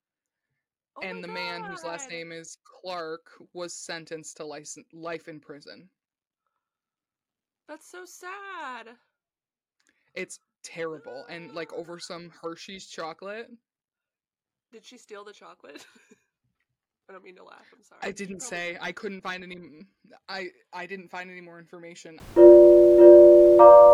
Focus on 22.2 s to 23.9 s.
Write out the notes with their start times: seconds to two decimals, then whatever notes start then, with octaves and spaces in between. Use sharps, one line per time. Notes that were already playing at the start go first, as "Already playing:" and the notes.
22.36 F4 B4 D5
22.98 F4 B4 D5
23.59 B4 D5 F5 A#5 D6